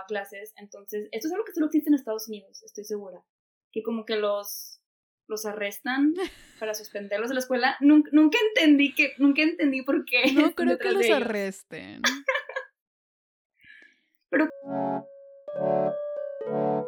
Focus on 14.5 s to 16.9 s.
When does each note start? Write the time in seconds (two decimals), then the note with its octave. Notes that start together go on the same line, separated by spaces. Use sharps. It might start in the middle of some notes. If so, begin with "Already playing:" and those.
Already playing: C#5
14.64 C#3 F#3 A3 C#4
15.48 D5
15.55 D3 F#3 A3 C#5
15.86 D5
16.16 C#5
16.41 A4
16.47 D3 F#3 A3 B4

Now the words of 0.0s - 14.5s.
a clases. Entonces, esto es algo que solo existe en Estados Unidos, estoy segura. Que como que los, los arrestan para suspenderlos de la escuela. Nunca, nunca entendí que, nunca entendí por qué. No creo que los de arresten. Pero